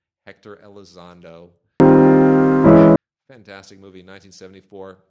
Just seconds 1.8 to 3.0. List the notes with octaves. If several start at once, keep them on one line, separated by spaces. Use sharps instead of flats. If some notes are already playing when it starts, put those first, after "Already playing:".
Already playing: D#3 G3 C4 F4
E3 G#3 C#4 E4